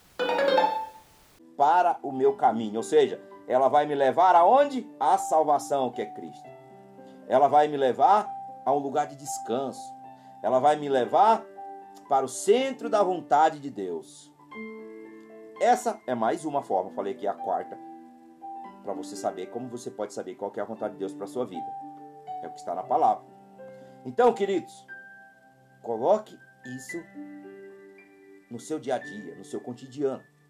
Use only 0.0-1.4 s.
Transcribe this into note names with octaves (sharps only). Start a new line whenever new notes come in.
B4
A#5
C#5
C5
A5